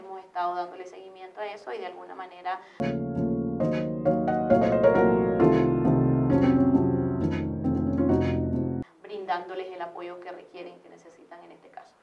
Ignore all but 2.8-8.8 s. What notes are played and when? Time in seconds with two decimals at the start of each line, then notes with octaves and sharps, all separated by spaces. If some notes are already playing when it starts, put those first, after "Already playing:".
Already playing: D#2 C#3 F3 A3 C#5 F5
3.16 D#2 C#3 F3 A3
3.60 D#2 D#3 F#3 C5 D#5
4.05 D#2 D#3 F#3 C#5 F5
4.28 D#5 F#5
4.50 C2 A#2 F#3 A3 C#5 F5
4.61 C5 D#5
4.72 C5 D#5
4.83 A#4 C#5
4.94 C2 A#2 F#3 A3 F#4 A#4
5.40 C2 C3 D#3 A3 F4 A4
5.85 C2 C3 D#3 A3
6.30 F2 C3 F#3 C#4
6.43 C4
6.56 C#4
6.74 F2 C3 F#3
7.19 F1 F2 D#3
7.64 F1 F2 D#3 C4
7.76 C4
7.87 C#4
7.98 C#4 F4
8.09 F1 F2 C3 D#4 F#4
8.54 F1 F2 C3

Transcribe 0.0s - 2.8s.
Hemos estado dándole seguimiento a eso y de alguna manera